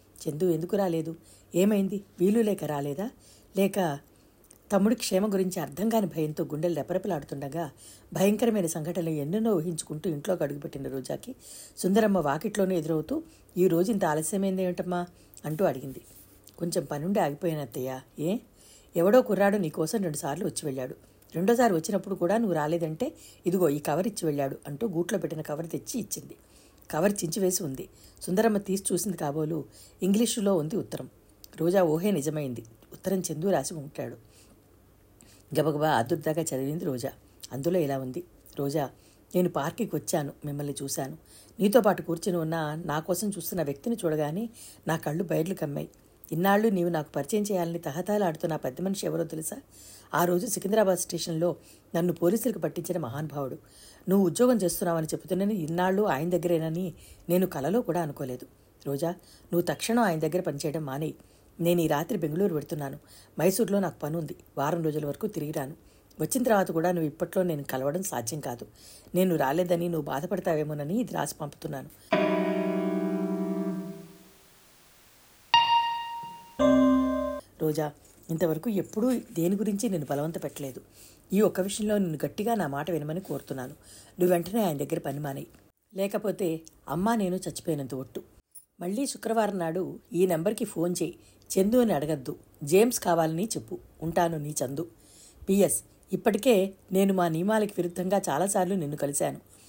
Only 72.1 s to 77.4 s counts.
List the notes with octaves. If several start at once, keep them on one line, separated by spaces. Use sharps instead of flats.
E3 F#3 G3 D#4 E4
A#5
C2 C4 D5 D#5 C6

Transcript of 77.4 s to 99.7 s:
రోజా ఇంతవరకు ఎప్పుడూ దేని గురించి నేను బలవంత పెట్టలేదు. ఈ ఒక్క విషయంలో నిన్ను గట్టిగా నా మాట వినమని కోరుతున్నాను. నువ్వు వెంటనే ఆయన దగ్గర పని మానేయి. లేకపోతే అమ్మ నేను చచ్చిపోయినంత ఒట్టు. మళ్ళీ శుక్రవారం నాడు ఈ నెంబర్కి ఫోన్ చేయి. చందు అని అడగద్దు. జేమ్స్ కావాలని చెప్పు. ఉంటాను నీ చందు. పిఎస్ ఇప్పటికే నేను మా నియమాలకి విరుద్ధంగా చాలాసార్లు నిన్ను కలిశాను.